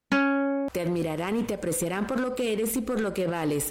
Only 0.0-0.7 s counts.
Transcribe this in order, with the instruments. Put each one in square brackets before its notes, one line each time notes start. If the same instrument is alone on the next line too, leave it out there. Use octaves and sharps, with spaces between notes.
[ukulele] C#4